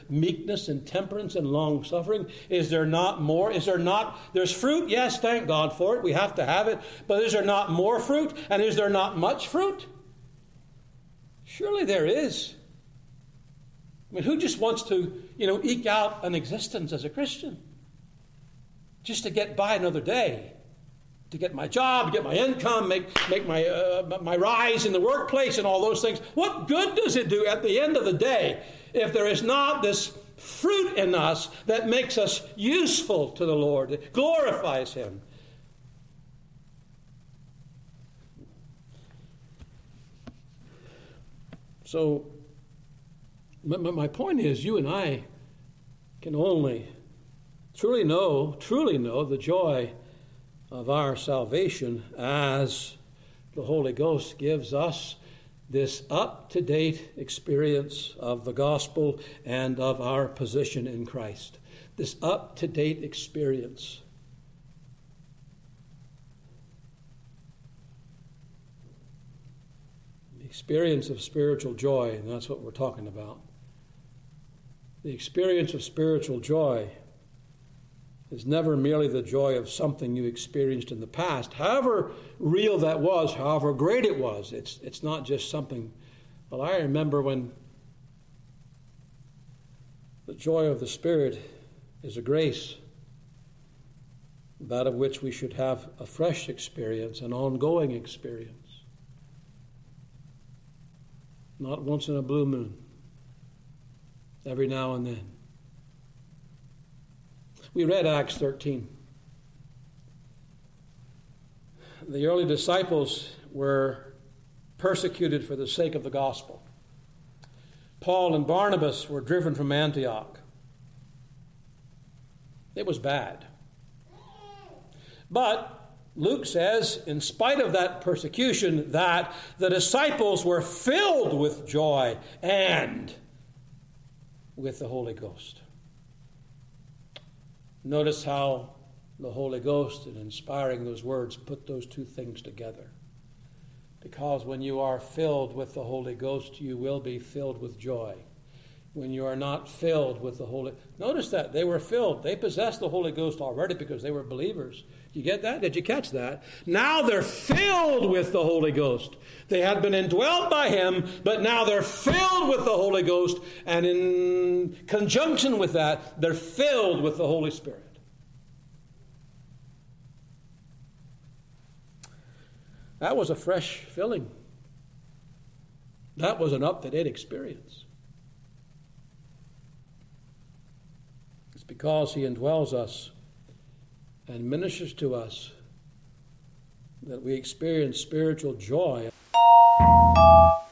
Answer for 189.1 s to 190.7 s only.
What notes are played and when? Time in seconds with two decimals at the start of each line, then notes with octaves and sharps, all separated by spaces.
189.34 F5 A#5
189.80 B1 E2 A3
190.16 E5 G#5 D6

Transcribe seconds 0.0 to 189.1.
meekness and temperance and long suffering? Is there not more? Is there not? There's fruit, yes, thank God for it. We have to have it. But is there not more fruit? And is there not much fruit? Surely there is. I mean, who just wants to, you know, eke out an existence as a Christian? Just to get by another day to get my job, get my income, make, make my, uh, my rise in the workplace, and all those things. What good does it do at the end of the day if there is not this fruit in us that makes us useful to the Lord, that glorifies Him? So, my point is, you and I can only truly know, truly know the joy of our salvation as the Holy Ghost gives us this up to date experience of the gospel and of our position in Christ. This up to date experience. The experience of spiritual joy, and that's what we're talking about. The experience of spiritual joy is never merely the joy of something you experienced in the past, however real that was, however great it was. It's, it's not just something. Well, I remember when the joy of the Spirit is a grace, that of which we should have a fresh experience, an ongoing experience. Not once in a blue moon, every now and then. We read Acts 13. The early disciples were persecuted for the sake of the gospel. Paul and Barnabas were driven from Antioch. It was bad. But Luke says, in spite of that persecution, that the disciples were filled with joy and with the Holy Ghost. Notice how the Holy Ghost, in inspiring those words, put those two things together. Because when you are filled with the Holy Ghost, you will be filled with joy. When you are not filled with the Holy Notice that they were filled. They possessed the Holy Ghost already because they were believers. You get that? Did you catch that? Now they're filled with the Holy Ghost. They had been indwelt by Him, but now they're filled with the Holy Ghost, and in conjunction with that, they're filled with the Holy Spirit. That was a fresh filling. That was an up to date experience. It's because He indwells us and ministers to us that we experience spiritual joy